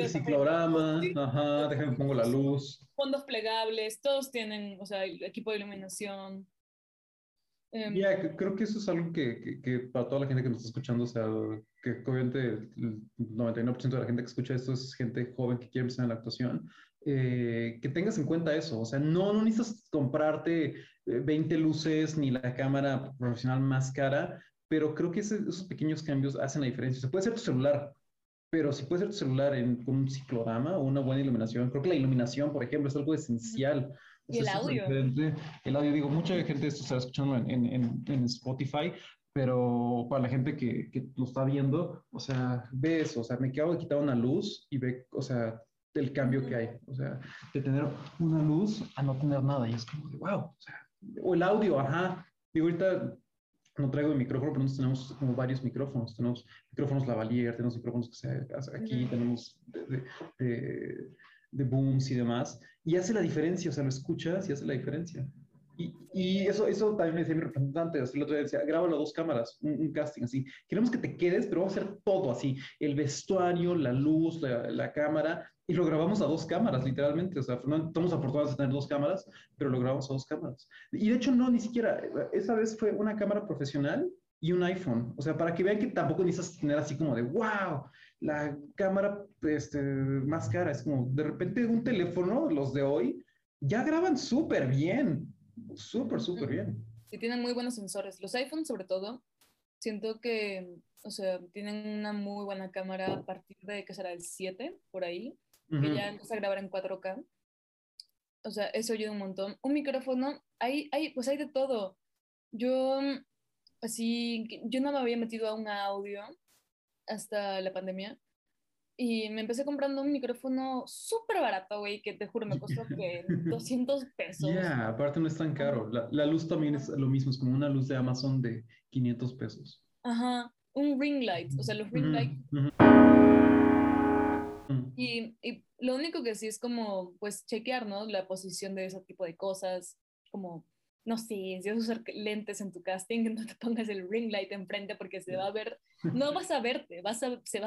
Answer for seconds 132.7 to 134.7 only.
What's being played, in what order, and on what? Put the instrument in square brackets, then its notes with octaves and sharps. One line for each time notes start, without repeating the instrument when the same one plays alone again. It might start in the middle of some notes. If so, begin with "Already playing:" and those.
[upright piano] E2 G#2 C#3 G#3 B3 D#4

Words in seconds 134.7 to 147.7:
y, y, lo único que sí es como, pues, chequear, ¿no? La posición de ese tipo de cosas, como, no sé, si vas a usar lentes en tu casting, no te pongas el ring light enfrente porque se va a ver, no vas a verte, vas a, se va